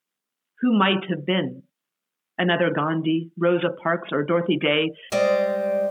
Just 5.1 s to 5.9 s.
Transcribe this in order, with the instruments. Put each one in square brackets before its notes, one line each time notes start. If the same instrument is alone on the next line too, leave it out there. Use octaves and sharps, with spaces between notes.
[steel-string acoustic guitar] G3 G#3 C5 D5 D#5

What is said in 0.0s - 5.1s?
Who might have been? Another Gandhi, Rosa Parks, or Dorothy Day,